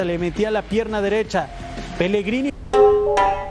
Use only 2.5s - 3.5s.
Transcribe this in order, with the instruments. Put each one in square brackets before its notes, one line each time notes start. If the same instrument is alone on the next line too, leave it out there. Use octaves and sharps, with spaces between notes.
[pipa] C4 [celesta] G#4
[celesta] D5 G#5
[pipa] G3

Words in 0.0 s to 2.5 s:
le metía la pierna derecha. Pellegrini